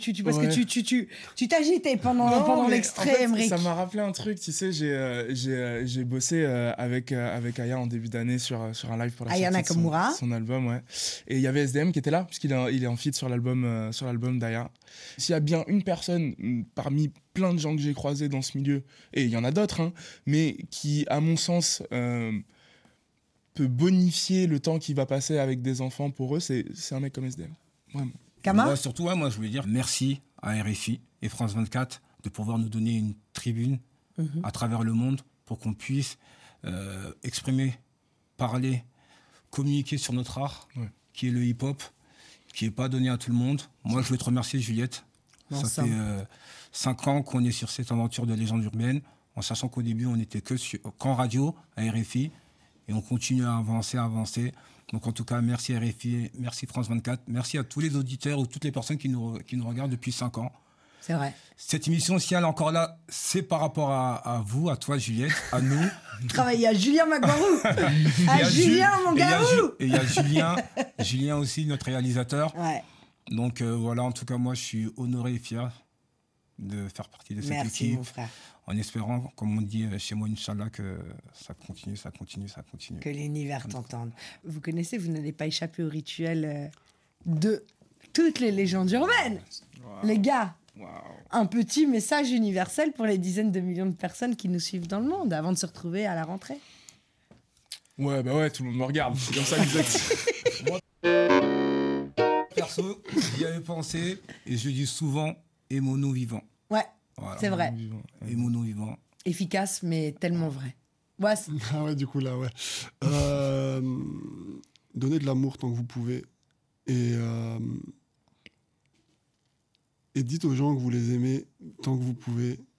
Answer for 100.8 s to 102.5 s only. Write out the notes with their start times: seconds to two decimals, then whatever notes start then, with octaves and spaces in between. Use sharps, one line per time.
101.04 F3 A#3 D5
101.29 F#2 F#3 D4
101.41 C#2 F#4
102.17 D#4 F#4 A#4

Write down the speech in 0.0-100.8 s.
tu, tu- parce Ouais. que tu, tu, tu, tu t'agitais pendant, Non, pendant l'extrait, en fait. Ça m'a rappelé un truc, tu sais, j'ai euh, j'ai euh, j'ai bossé euh, avec avec Aya en début d'année sur sur un live pour la Aya sortie de son- album, ouais. Et il y avait SDM qui était là puisqu'il est il est en feat sur l'album sur l'album d'Aya. S'il y a bien une personne mm, parmi plein de gens que j'ai croisés dans ce milieu et il y en a d'autres hein, mais qui à mon sens peut bonifier le temps qu'il va passer avec des enfants pour eux, c'est c'est un mec comme SDM. Vraiment. Kama Moi, surtout, ouais, moi, je voulais dire merci à RFI et France 24 de pouvoir nous donner une tribune Mhm. à travers le monde pour qu'on puisse euh, exprimer, parler, communiquer sur notre art, Ouais. qui est le hip-hop, qui est pas donné à tout le monde. Moi, je veux te remercier, Juliette. Ça Ensemble. fait euh, cinq ans qu'on est sur cette aventure de légende urbaine, en sachant qu'au début, on n'était que sur, qu'en radio, à RFI, et on continue à avancer, à avancer. Donc en tout cas, merci RFI, merci France 24, merci à tous les auditeurs ou toutes les personnes qui nous, qui nous regardent depuis cinq ans. C'est vrai. Cette émission, si elle est encore là, c'est par rapport à, à vous, à toi, Juliette, à nous. Travailler à Julien Magbarou. À Ju- Julien, mon Et il y a Julien, Julien aussi, notre réalisateur. Ouais. Donc euh, voilà, en tout cas, moi, je suis honoré et fier de faire partie de cette Merci, équipe. mon frère. En espérant, comme on dit euh, chez moi, Inch'Allah, que ça continue, ça continue, ça continue. Que l'univers t'entende. Vous connaissez, vous n'allez pas échapper au rituel euh, de toutes les légendes urbaines. Les gars, un petit message universel pour les dizaines de millions de personnes qui nous suivent dans le monde avant de se retrouver à la rentrée. Ouais, bah ouais, tout le monde me regarde. C'est comme ça que Moi,